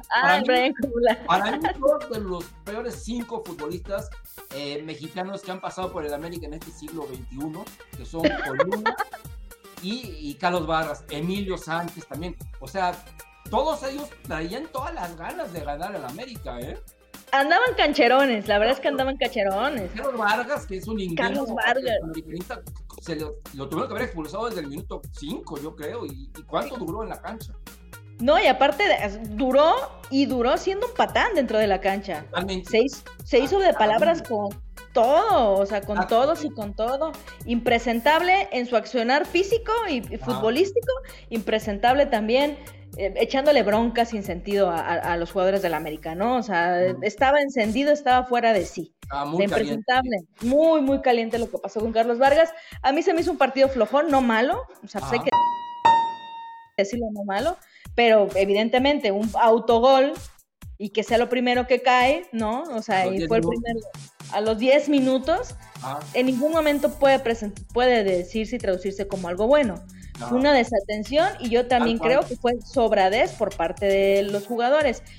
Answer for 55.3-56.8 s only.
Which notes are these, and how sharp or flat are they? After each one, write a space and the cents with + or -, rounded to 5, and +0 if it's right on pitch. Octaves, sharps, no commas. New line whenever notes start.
A#5 +45
A#5 -30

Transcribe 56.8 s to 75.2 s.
decirlo, no malo, pero evidentemente un autogol y que sea lo primero que cae, ¿no? O sea, y fue el primero a los 10 minutos, ah. en ningún momento puede, puede decirse y traducirse como algo bueno. Fue una desatención y yo también creo que fue sobradez por parte de los jugadores.